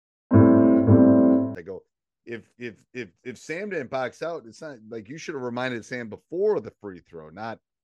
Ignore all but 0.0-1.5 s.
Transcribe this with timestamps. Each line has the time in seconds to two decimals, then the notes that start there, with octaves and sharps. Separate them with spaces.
0.31 A2 G3 C4
0.87 A2 G3 C4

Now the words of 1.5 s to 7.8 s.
I go, if if if if Sam didn't box out, it's not like you should have reminded Sam before the free throw, not